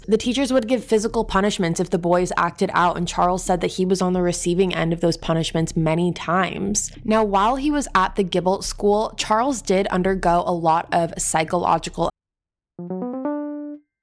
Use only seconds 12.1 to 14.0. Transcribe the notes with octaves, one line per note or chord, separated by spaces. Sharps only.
F3
F#3
B3
C4
D4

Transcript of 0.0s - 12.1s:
The teachers would give physical punishments if the boys acted out, and Charles said that he was on the receiving end of those punishments many times. Now, while he was at the Gibault school, Charles did undergo a lot of psychological